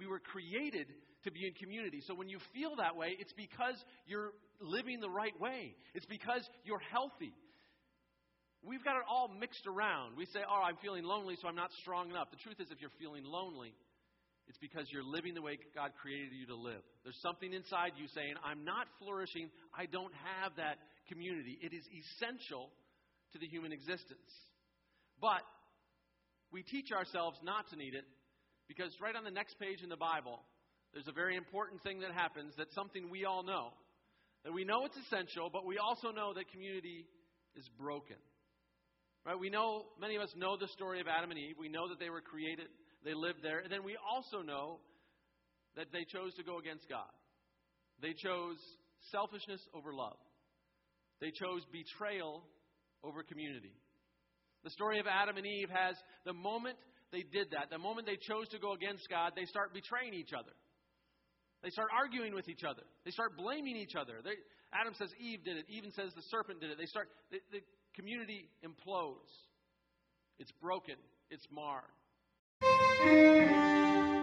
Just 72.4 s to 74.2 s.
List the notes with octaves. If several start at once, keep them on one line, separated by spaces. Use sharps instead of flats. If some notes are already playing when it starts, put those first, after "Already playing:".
C5
D#4
D4 G4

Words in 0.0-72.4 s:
We were created to be in community. So when you feel that way, it's because you're living the right way, it's because you're healthy. We've got it all mixed around. We say, oh, I'm feeling lonely, so I'm not strong enough. The truth is, if you're feeling lonely, it's because you're living the way God created you to live. There's something inside you saying, I'm not flourishing. I don't have that community. It is essential to the human existence. But we teach ourselves not to need it because right on the next page in the Bible, there's a very important thing that happens that's something we all know. That we know it's essential, but we also know that community is broken. Right? We know, many of us know the story of Adam and Eve. We know that they were created, they lived there. And then we also know that they chose to go against God. They chose selfishness over love, they chose betrayal over community. The story of Adam and Eve has the moment they did that, the moment they chose to go against God, they start betraying each other. They start arguing with each other. They start blaming each other. They, Adam says Eve did it. Eve says the serpent did it. They start. The, the community implodes. It's broken. It's marred.